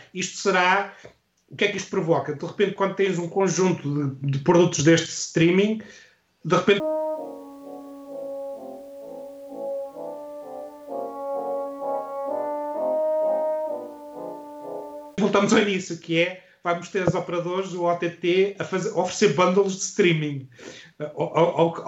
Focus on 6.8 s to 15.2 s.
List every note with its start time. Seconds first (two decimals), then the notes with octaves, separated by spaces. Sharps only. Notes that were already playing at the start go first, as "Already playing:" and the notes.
Already playing: D#4
7.15 D3 F3 A#3 C#4
7.62 D3 F#3 B3
8.08 E3 A3 C4 C#4
8.55 C3 F3 A3 C4 C#4
9.02 E3 A3 C4
9.48 E3 A3 C4 C#4
9.94 E3 A3 C4 D4
10.42 D3 G3 C4
10.88 C3 F3 A#3 C#4
11.34 D3 F#3 A#3
11.81 D#3 G3 B3 C#4
12.27 B2 G#3 B3 D4
12.74 C3 F3 A3 C4 D#4
13.21 C#3 F3 G#3 C4
13.67 A#2 G3 B3 D4
14.13 D3 F3 G#3 B3
14.60 C#3 E3 G#3 C4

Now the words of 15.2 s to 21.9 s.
voltamos ao início, que é vamos ter os operadores, o OTT, a, fazer, a oferecer bundles de streaming. Ao, ao,